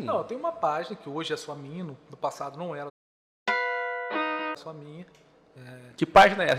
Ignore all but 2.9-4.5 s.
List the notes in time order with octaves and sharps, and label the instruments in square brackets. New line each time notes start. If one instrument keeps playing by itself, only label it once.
[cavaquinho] B4 F5
[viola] D#4